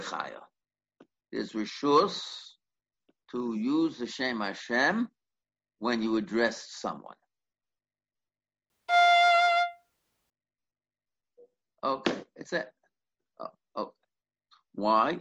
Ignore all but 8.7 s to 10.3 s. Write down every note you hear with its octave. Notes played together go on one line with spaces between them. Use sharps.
F5